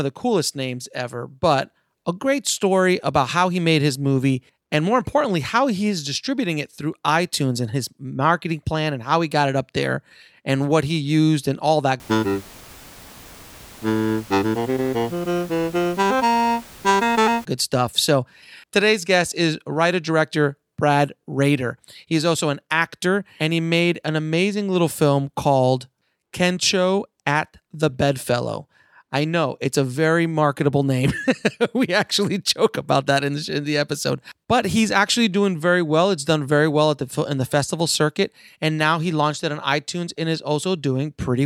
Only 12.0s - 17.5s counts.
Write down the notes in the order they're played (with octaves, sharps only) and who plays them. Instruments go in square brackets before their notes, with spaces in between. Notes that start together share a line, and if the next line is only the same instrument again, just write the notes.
[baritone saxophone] A2
G2
A2
G2
A2
A#2
C3
C3
A#2
F3
F3
E3
F3
G3
C4
A#3
G3
A#3
A3
A#3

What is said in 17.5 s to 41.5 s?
good stuff. So today's guest is writer director Brad Raider. He's also an actor and he made an amazing little film called Kensho at the Bedfellow. I know it's a very marketable name. we actually joke about that in the, in the, episode, but he's actually doing very well. It's done very well at the in the festival circuit, and now he launched it on iTunes and is also doing pretty